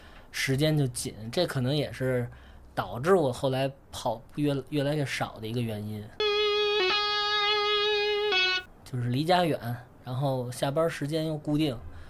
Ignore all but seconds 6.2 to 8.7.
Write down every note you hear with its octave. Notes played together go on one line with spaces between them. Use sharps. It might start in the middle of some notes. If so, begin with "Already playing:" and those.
Already playing: G#4
F#4
G#4
F#4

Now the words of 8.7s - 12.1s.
就是离家远，然后下班时间又固定，